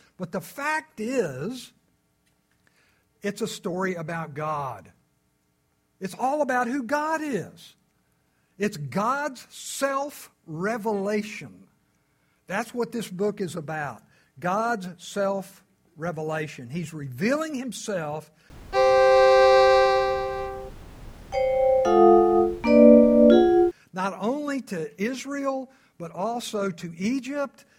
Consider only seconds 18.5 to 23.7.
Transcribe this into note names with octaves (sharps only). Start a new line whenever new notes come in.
G4 C5
C5 C#5 G5
G#3 F4 A4 F5 F#5 D#6
A#3 D4 B4 D5 D#5
F4 G#4 F#5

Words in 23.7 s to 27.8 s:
not only to Israel, but also to Egypt,